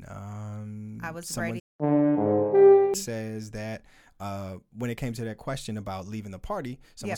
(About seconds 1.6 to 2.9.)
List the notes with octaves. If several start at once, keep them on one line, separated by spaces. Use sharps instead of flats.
D3
G#2
G4